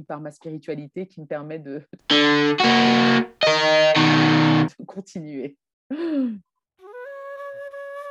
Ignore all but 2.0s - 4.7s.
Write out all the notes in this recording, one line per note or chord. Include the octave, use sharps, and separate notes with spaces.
D3
A#3 F#4
A#4 D#5
B2 D#3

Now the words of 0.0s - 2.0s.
par ma spiritualité qui me permet de